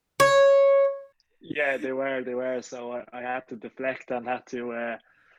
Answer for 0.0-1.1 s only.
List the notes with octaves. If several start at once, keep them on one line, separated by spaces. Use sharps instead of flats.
C#5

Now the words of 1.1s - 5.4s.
yeah, they were, they were. So I, I had to deflect and had to, uh,